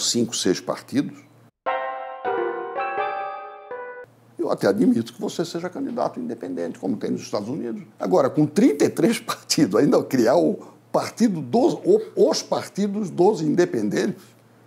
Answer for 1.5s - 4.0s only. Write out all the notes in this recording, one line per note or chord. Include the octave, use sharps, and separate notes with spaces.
C5 E5 F#5 G5 A#5
G4 A#4 B4 F#5
F4
C#5 G5 E6
G#4 D5 G5 D6
B4